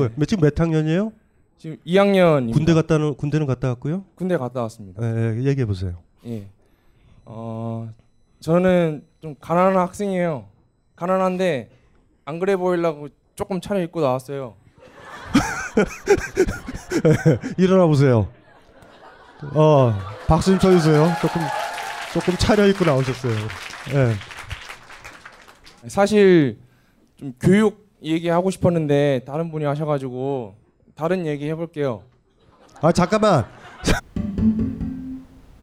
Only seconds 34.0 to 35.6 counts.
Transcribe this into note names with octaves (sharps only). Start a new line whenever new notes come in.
G3
A3
C4
C4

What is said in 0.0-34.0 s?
거예요? 몇- 지금 몇 학년이에요? 지금 2학년 군대 갔다 는 군대는 갔다 왔고요. 군대 갔다 왔습니다. 예, 예, 얘기해 보세요. 예. 어, 저는 좀 가난한 학생이에요. 가난한데 안 그래 보이려고 조금 차려입고 나왔어요. 일어나 보세요. 어, 박수 좀 쳐주세요. 조금 조금 차려입고 나오셨어요. 예. 사실 좀 교육 얘기하고 싶었는데 다른 분이 하셔가지고 다른 얘기 해볼게요. 아 잠깐만